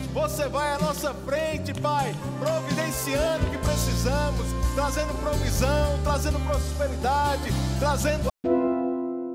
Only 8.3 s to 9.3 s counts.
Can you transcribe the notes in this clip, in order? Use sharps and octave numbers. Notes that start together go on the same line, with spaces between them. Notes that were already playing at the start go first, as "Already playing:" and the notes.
C4 F4 B4 E5